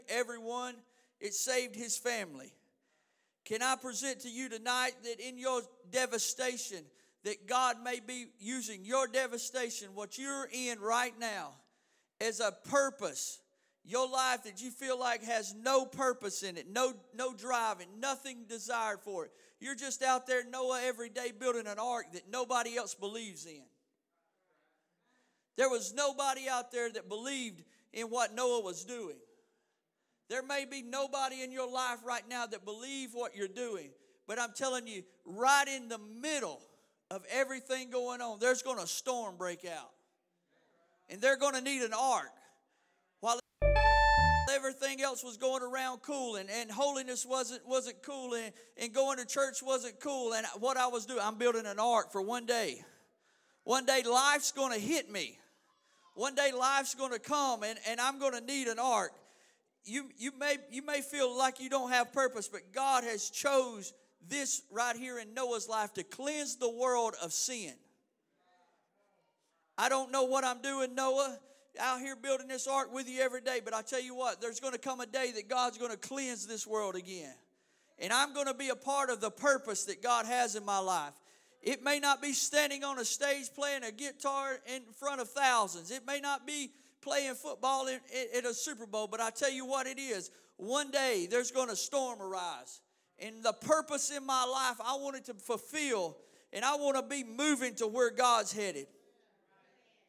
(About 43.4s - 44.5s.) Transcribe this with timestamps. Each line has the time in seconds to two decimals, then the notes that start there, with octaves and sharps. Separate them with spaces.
43.62 G1 D5
43.76 A5
44.18 D#2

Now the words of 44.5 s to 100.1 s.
everything else was going around cool and, and holiness wasn't wasn't cool and, and going to church wasn't cool. And what i was doing i'm building an ark for one day. One day life's going to hit me. One day life's going to come and, and i'm going to need an ark. You, you, may, you may feel like you don't have purpose but god has chose this right here in noah's life to cleanse the world of sin. I don't know what i'm doing noah out here building this ark with you every day, but I tell you what, there's going to come a day that God's going to cleanse this world again. And I'm going to be a part of the purpose that God has in my life. It may not be standing on a stage playing a guitar in front of thousands. It may not be playing football in, in a Super Bowl, but I tell you what it is. One day there's going to storm arise. And the purpose in my life, I want it to fulfill, and I want to be moving to where God's headed.